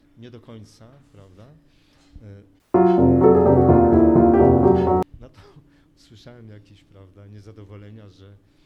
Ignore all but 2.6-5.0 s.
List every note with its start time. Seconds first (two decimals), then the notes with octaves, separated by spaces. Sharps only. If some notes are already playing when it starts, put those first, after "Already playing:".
2.74 F#3 F4
2.98 F1
3.21 F#3 A4
3.35 G#4
3.45 F1 G4
3.57 F#4
3.69 D#2 F4
3.92 D#2 E4
4.15 D#2 F4
4.34 G4
4.39 F1 F#4
4.63 F#3 G4
4.87 F#3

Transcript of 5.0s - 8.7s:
Na to słyszałem jakieś, prawda, niezadowolenia, że